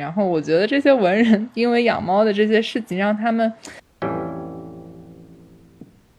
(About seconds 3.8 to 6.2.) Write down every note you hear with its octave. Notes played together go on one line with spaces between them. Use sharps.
A1 F2 E3 G3 C#4 G5